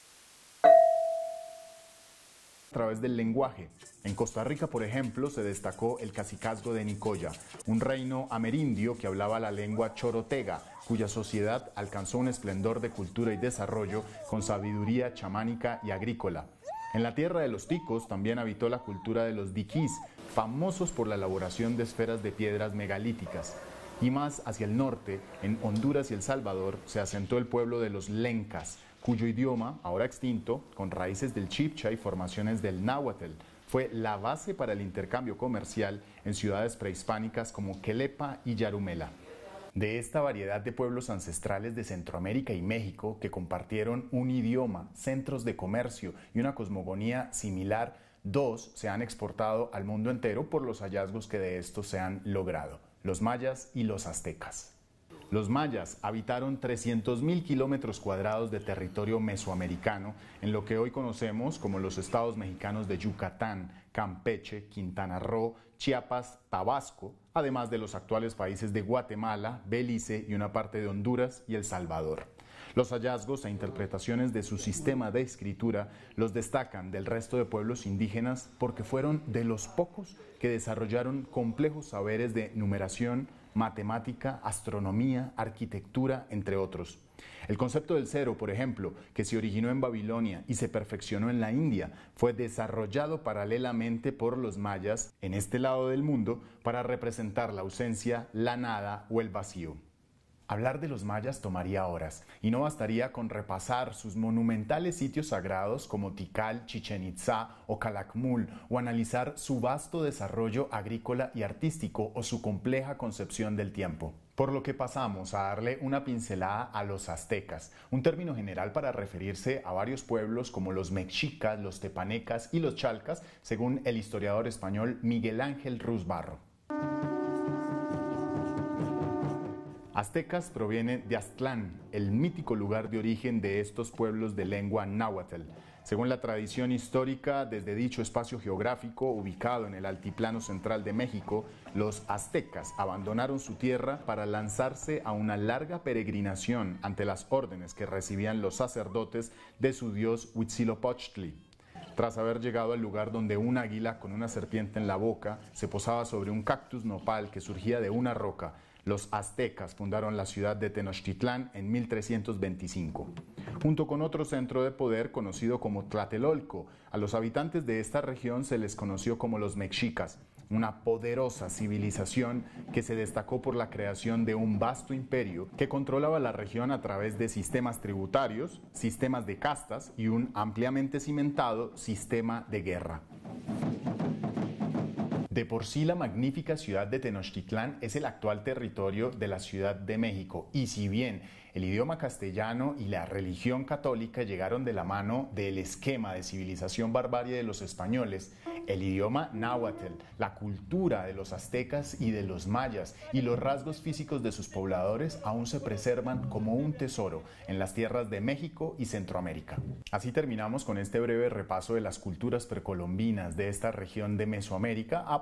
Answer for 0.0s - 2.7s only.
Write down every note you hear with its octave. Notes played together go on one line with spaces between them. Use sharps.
E5 F5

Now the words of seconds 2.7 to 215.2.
través del lenguaje. En Costa Rica, por ejemplo, se destacó el cacicazgo de Nicoya, un reino amerindio que hablaba la lengua chorotega, cuya sociedad alcanzó un esplendor de cultura y desarrollo con sabiduría chamánica y agrícola. En la tierra de los ticos también habitó la cultura de los diquís, famosos por la elaboración de esferas de piedras megalíticas. Y más hacia el norte, en Honduras y El Salvador, se asentó el pueblo de los lencas, cuyo idioma, ahora extinto, con raíces del chipcha y formaciones del náhuatl, fue la base para el intercambio comercial en ciudades prehispánicas como Quelepa y Yarumela. De esta variedad de pueblos ancestrales de Centroamérica y México que compartieron un idioma, centros de comercio y una cosmogonía similar, dos se han exportado al mundo entero por los hallazgos que de estos se han logrado los mayas y los aztecas. Los mayas habitaron 300.000 kilómetros cuadrados de territorio mesoamericano en lo que hoy conocemos como los estados mexicanos de Yucatán, Campeche, Quintana Roo, Chiapas, Tabasco, además de los actuales países de Guatemala, Belice y una parte de Honduras y El Salvador. Los hallazgos e interpretaciones de su sistema de escritura los destacan del resto de pueblos indígenas porque fueron de los pocos que desarrollaron complejos saberes de numeración, matemática, astronomía, arquitectura, entre otros. El concepto del cero, por ejemplo, que se originó en Babilonia y se perfeccionó en la India, fue desarrollado paralelamente por los mayas en este lado del mundo para representar la ausencia, la nada o el vacío. Hablar de los mayas tomaría horas y no bastaría con repasar sus monumentales sitios sagrados como Tikal, Chichen Itza o Calakmul o analizar su vasto desarrollo agrícola y artístico o su compleja concepción del tiempo. Por lo que pasamos a darle una pincelada a los aztecas, un término general para referirse a varios pueblos como los mexicas, los tepanecas y los chalcas, según el historiador español Miguel Ángel Rusbarro. Aztecas proviene de Aztlán, el mítico lugar de origen de estos pueblos de lengua náhuatl. Según la tradición histórica, desde dicho espacio geográfico, ubicado en el altiplano central de México, los aztecas abandonaron su tierra para lanzarse a una larga peregrinación ante las órdenes que recibían los sacerdotes de su dios Huitzilopochtli. Tras haber llegado al lugar donde un águila con una serpiente en la boca se posaba sobre un cactus nopal que surgía de una roca, los aztecas fundaron la ciudad de Tenochtitlán en 1325, junto con otro centro de poder conocido como Tlatelolco. A los habitantes de esta región se les conoció como los mexicas, una poderosa civilización que se destacó por la creación de un vasto imperio que controlaba la región a través de sistemas tributarios, sistemas de castas y un ampliamente cimentado sistema de guerra. De por sí la magnífica ciudad de Tenochtitlán es el actual territorio de la Ciudad de México y si bien el idioma castellano y la religión católica llegaron de la mano del esquema de civilización barbarie de los españoles. El idioma náhuatl, la cultura de los aztecas y de los mayas y los rasgos físicos de sus pobladores aún se preservan como un tesoro en las tierras de México y Centroamérica. Así terminamos con este breve repaso de las culturas precolombinas de esta región de Mesoamérica a